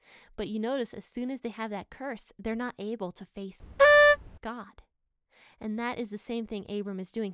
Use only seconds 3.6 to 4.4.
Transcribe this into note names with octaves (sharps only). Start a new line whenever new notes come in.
C#5
D5